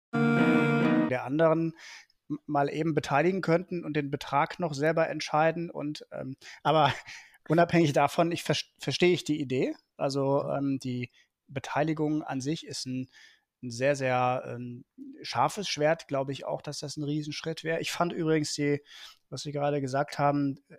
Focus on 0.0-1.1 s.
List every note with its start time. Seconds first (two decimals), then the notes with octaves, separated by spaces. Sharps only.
0.14 D3 A#3
0.37 F3 B3 D#4
0.58 D3
0.80 F3 B3 D#4